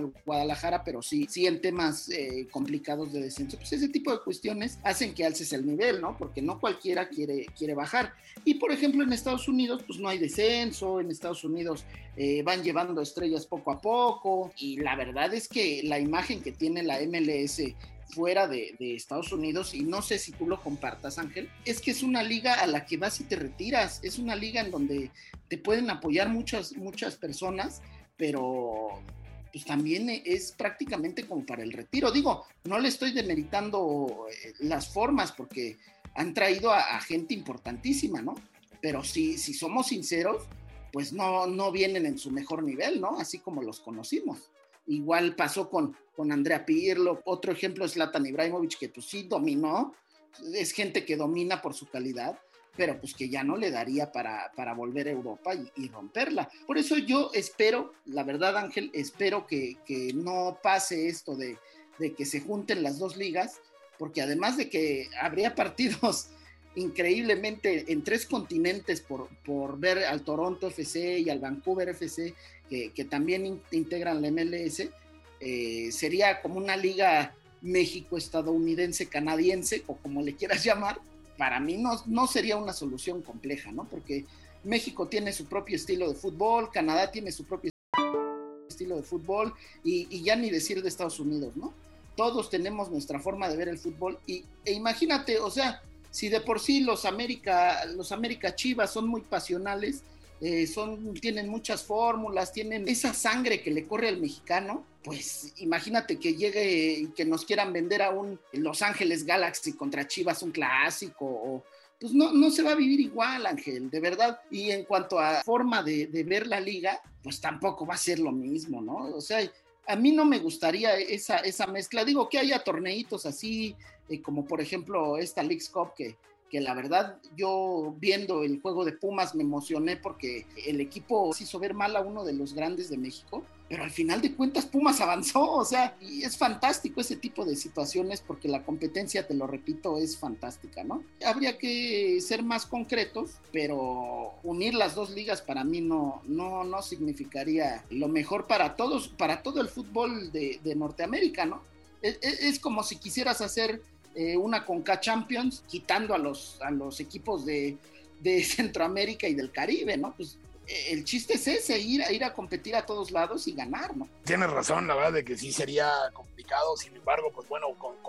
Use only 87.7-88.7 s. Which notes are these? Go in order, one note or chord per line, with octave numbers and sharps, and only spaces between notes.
B5
D4 D6
A4